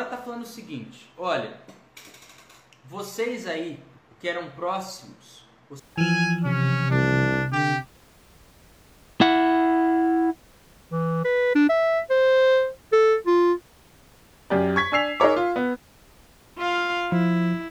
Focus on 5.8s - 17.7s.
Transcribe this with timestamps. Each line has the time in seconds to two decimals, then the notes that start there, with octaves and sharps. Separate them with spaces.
5.97 E3 F3 G#5
6.45 C3 C#4
6.91 C2 D4
7.52 D3 G4
9.21 E4 F#5
10.91 E3
11.25 B4
11.55 D4
11.69 E5
12.10 C5
12.93 A4
13.27 F4
14.50 F#2 G4 D5
14.76 C#6 G#6 B6
14.92 D4 G#5 E6 C7 F7
15.20 D#4 G#4 A#4 C#5 D6
15.36 F4
15.56 B3
16.58 F4 F5
17.12 F3 E4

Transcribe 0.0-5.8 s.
está falando o seguinte: olha, vocês aí que eram próximos, os